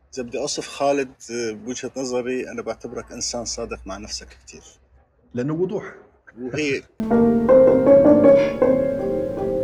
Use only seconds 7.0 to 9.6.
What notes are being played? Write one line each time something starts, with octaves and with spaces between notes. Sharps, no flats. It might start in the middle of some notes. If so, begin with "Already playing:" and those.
Already playing: A3
A#3 A#4
C4 C5
C4 C5
C#4 C#5
D4 D5
C#4 C#5
C4 C5
G4
G4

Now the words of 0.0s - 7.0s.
إذا بدي أوصف خالد آه، بوجهة نظري أنا بعتبرك إنسان صادق مع نفسك كثير لأنه وضوح. وهي